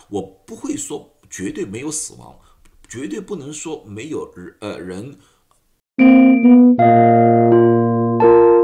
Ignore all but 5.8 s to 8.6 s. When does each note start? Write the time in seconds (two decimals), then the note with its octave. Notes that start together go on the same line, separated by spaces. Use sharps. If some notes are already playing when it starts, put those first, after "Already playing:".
5.99 A#3 C4 D7
6.44 B3
6.79 A#2 D#5 F5
7.52 F4
8.20 F4 A#4 A5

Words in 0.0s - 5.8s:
我不会说绝对没有死亡，绝对不能说没有人呃人